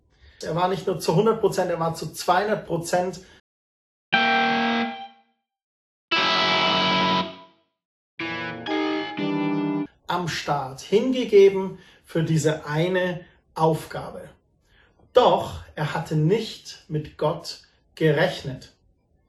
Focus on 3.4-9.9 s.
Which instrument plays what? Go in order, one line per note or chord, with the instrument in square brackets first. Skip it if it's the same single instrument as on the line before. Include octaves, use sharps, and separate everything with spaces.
[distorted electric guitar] A#3 E5 [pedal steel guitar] G5
[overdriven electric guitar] F#2 E4
[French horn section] F2 A#2 [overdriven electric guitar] E3
[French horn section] D#4 G4 [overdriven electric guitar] A4 G#5
[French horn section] D#3 E3 G3 [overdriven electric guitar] D4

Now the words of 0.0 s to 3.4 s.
Er war nicht nur zu 100 Prozent, er war zu 200 Prozent